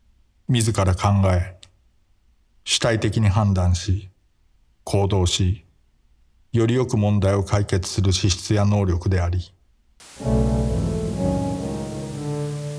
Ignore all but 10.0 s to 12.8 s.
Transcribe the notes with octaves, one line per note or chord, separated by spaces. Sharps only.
B1 C#3 G3 A3 C#4
G#1 F2 E3 F#3 A3
C2 F2 A2 D#3 F#3 C#4
C#2 A2 D#3
D3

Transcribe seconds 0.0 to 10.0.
自ら考え、主体的に判断し、行動し、よりよく問題を解決する資質や能力であり、